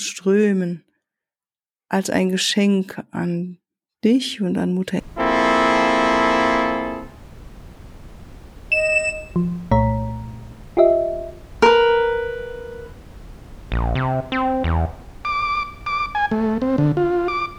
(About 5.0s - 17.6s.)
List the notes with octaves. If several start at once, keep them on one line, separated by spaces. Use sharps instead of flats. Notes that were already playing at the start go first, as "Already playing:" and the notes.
F3 A#3 C4 E4 G#4 A4
D#5 E7
F3
C2 A#2 A3 C#5 A#5 B6
F4 G4 D#5 E5
A#4 B4
A#1
C3
C4
E2
D6
D6
G#5
A3
C4
D3
F4
D6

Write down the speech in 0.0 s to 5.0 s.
strömen als ein Geschenk an dich und an Mutter